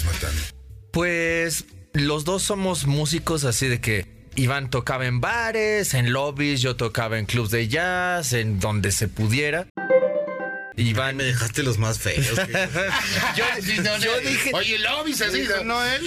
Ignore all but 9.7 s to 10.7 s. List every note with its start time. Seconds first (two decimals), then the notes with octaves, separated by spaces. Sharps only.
9.77 G4
9.90 C5
10.02 D5
10.15 D5
10.27 C5
10.39 G4